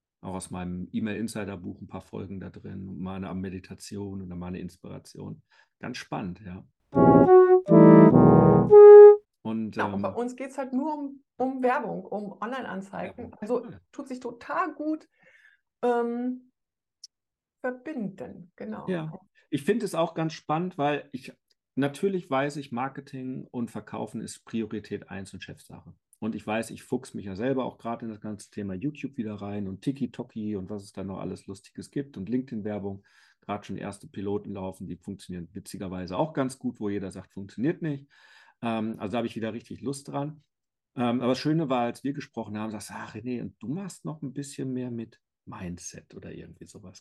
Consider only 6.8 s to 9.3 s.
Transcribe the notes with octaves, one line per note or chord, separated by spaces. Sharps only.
A#1 E2 C3 C#4
F#4
E3 G3 A3 D#4 E4 D5
B1 E2 B2 D#3 G#3
G#4